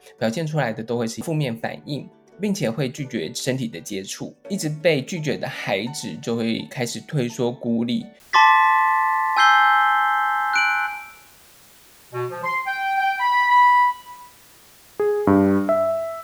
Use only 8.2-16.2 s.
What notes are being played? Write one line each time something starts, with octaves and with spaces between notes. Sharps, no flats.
A5 C6 D6 A6 B6
G#5 E6 G6 C7 G7
F#6 D7 F#7
B2
F3
C6
G5
G5
B5
B5
G#4
G2
E5